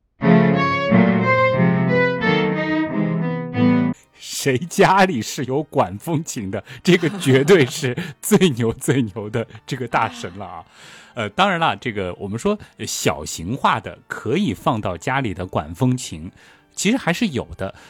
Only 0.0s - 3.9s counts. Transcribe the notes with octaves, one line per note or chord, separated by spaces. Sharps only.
C#3 F3 A3
C#5
A#2 F#3 A3
C5
C3 F3 G#3
B4
D#3 F#3 A#3 A4
D#4
C3 E3 G#3
B3
A2 E3 G3 B3